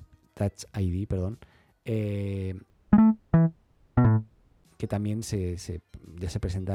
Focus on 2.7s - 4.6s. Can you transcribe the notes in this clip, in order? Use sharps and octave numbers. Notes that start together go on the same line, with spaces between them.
G#3
A3
E3
B2
A2